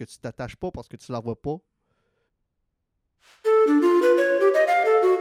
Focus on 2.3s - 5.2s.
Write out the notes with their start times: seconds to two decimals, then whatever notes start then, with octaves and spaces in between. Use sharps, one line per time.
3.45 A4
3.67 D4
3.82 F4
4.02 B4
4.18 C#5
4.40 G4
4.54 D#5
4.67 F5
4.85 A4
5.02 F#4